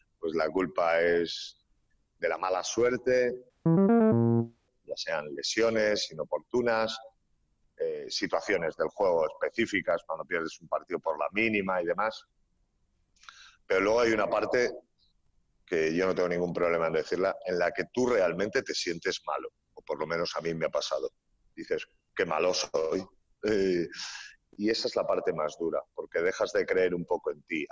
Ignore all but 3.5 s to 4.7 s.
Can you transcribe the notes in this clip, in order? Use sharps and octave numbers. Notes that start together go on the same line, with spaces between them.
E3
G3
A#3
A3
A#2